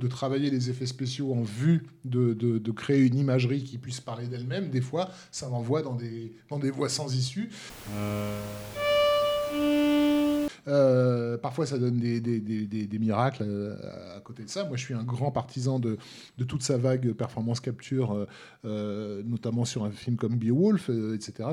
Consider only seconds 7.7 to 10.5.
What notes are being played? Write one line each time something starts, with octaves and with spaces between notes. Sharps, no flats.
G#2
D5
D4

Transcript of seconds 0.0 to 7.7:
de travailler les effets spéciaux en vue de, de- de créer une imagerie qui puisse parler d'elle-même. Des fois, ça envoie dans des, dans des voies sans issue.